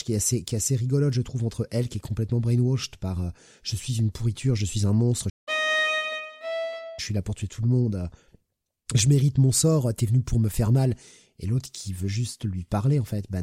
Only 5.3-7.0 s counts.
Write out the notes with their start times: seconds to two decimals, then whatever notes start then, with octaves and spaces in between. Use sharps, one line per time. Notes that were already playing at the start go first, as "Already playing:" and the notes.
5.48 D#5
6.42 E5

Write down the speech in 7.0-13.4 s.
je suis là pour tuer tout le monde, je mérite mon sort, t'es venu pour me faire mal, et l'autre qui veut juste lui parler en fait, bah